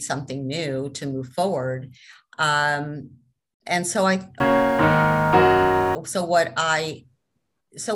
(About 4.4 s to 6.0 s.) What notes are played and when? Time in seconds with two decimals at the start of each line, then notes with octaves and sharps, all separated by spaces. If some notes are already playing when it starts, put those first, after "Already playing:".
Already playing: C#3 A#3 F#4 C#5
4.79 G#2 D#3 A#3 D#4
5.33 F#2 F#3 D#4 F#4 A#4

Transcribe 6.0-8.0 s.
so what I so